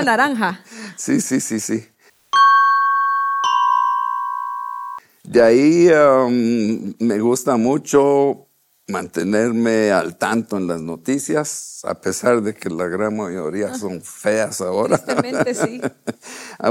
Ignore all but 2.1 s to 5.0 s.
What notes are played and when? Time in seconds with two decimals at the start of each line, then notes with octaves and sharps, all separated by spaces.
2.33 C#6 G6
3.44 B5 C6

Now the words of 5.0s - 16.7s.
De ahí um, me gusta mucho mantenerme al tanto en las noticias, a pesar de que la gran mayoría son feas ahora. Sí. Ah,